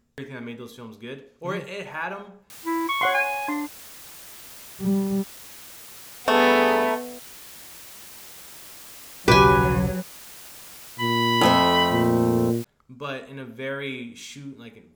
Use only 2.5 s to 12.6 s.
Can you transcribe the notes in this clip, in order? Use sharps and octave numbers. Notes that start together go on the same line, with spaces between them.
E4
C#6
C#5 F#5 C6
G#5
D4 C6
G3
G2 A3 B3 G#4 A4 A#5 B5
D#1 B1 C#3 F#3 G4 B4 G#5
A#2 B5
F2 A3 C5
A#2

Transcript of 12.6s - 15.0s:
but in a very shoot like